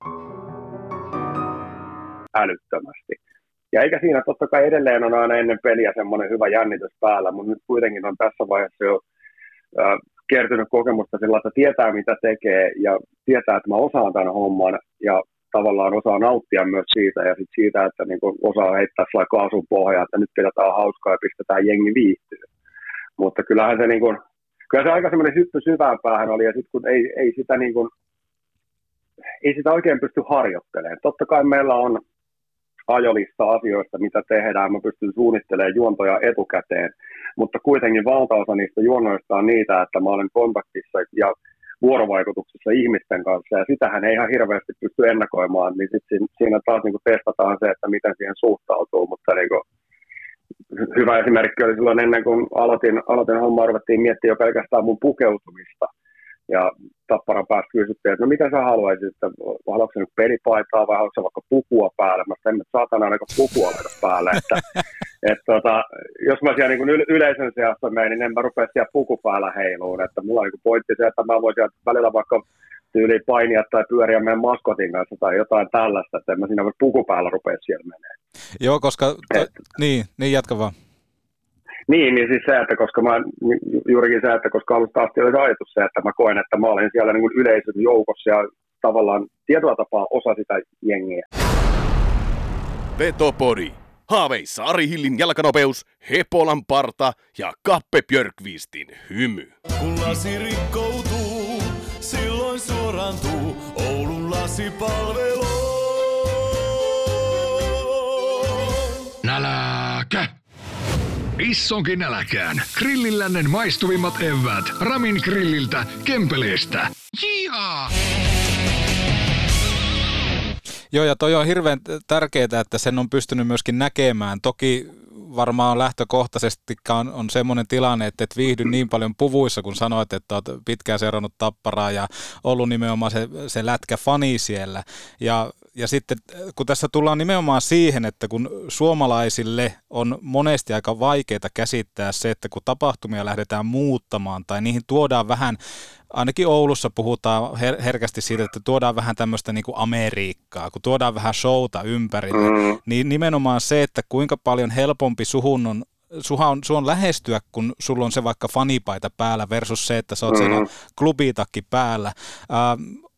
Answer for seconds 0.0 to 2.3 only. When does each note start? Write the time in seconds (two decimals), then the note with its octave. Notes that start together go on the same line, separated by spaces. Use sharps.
0.01 C6
0.05 E2 C#6
0.27 B2 G3
0.48 E2
0.70 B2 G3
0.91 F#2 C#6
1.13 D3 F#3 B3 D#4 D6
1.34 F#2 D#6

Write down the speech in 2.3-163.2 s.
älyttömästi. Ja eikä siinä totta kai edelleen on aina ennen peliä semmoinen hyvä jännitys päällä, mutta nyt kuitenkin on tässä vaiheessa jo kertynyt kokemusta sillä, että tietää mitä tekee ja tietää, että mä osaan tämän homman ja tavallaan osaa nauttia myös siitä ja sit siitä, että niin osaa heittää sellainen kaasun pohjaa, että nyt pidetään hauskaa ja pistetään jengi viihtyä. Mutta kyllähän se, niin kuin, kyllä se aika semmoinen hyppy syvään päähän oli ja sitten kun ei, ei sitä niin kuin, ei sitä oikein pysty harjoittelemaan. Totta kai meillä on ajolista asioista, mitä tehdään. Mä pystyn suunnittelemaan juontoja etukäteen, mutta kuitenkin valtaosa niistä juonnoista on niitä, että mä olen kontaktissa ja vuorovaikutuksessa ihmisten kanssa, ja sitähän ei ihan hirveästi pysty ennakoimaan, niin sit siinä taas niin testataan se, että miten siihen suhtautuu, mutta niin kuin, hyvä esimerkki oli silloin ennen kuin aloitin, aloitin hommaa, ruvettiin miettiä jo pelkästään mun pukeutumista, ja Tapparan päästä kysyttiin, että no mitä sä haluaisit, että haluatko nyt pelipaitaa vai haluatko vaikka pukua päälle? Mä sanoin, että saatana aika pukua laita päälle. Että, että tota, jos mä siellä niin yleisön seassa menen, niin en mä rupea siellä puku päällä heiluun. Että mulla on niin pointti se, että mä voisin välillä vaikka tyyli painia tai pyöriä meidän maskotin kanssa tai jotain tällaista, että en mä siinä puku päällä rupea siellä menee. Joo, koska, to, niin, niin jatka vaan. Niin, niin siis se, että koska mä, juurikin se, että koska alusta asti oli ajatus se, että mä koen, että mä olen siellä niin yleisön joukossa ja tavallaan tietyllä tapaa osa sitä jengiä. Vetopodi. Haaveissa Ari Hillin jalkanopeus, Hepolan parta ja Kappe Björkvistin hymy. Kun lasi rikkoutuu, silloin suorantuu Oulun lasipalvelu. Issonkin nälkään. Grillillännen maistuvimmat evät. Ramin grilliltä, Kempeleestä. Jihaa! Joo, ja toi on hirveän tärkeää, että sen on pystynyt myöskin näkemään. Toki varmaan lähtökohtaisesti on, on semmoinen tilanne, että et viihdy niin paljon puvuissa, kun sanoit, että olet pitkään seurannut tapparaa ja ollut nimenomaan se, se lätkä fani siellä. Ja ja sitten kun tässä tullaan nimenomaan siihen, että kun suomalaisille on monesti aika vaikeaa käsittää se, että kun tapahtumia lähdetään muuttamaan tai niihin tuodaan vähän, ainakin Oulussa puhutaan her- herkästi siitä, että tuodaan vähän tämmöistä niin kuin Amerikkaa, kun tuodaan vähän showta ympärille, mm. niin nimenomaan se, että kuinka paljon helpompi suhun on suha on, sun on lähestyä, kun sulla on se vaikka fanipaita päällä versus se, että sä oot mm. siinä klubitakki päällä. Ähm,